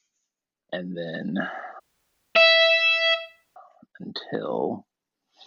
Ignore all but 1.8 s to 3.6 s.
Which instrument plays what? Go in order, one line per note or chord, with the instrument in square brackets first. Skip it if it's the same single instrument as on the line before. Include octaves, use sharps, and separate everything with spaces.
[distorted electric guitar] E5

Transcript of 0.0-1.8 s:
and then